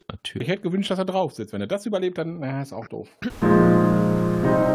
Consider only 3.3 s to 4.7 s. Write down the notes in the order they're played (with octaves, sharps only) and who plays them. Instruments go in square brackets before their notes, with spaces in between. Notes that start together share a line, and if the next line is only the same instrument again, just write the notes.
[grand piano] A#2 F3 G#3 D#4
C3 G3 C4 D#4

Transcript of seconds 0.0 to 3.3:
Ich Natürlich. hätte gewünscht, dass er drauf sitzt. Wenn er das überlebt, dann na, ist auch doof.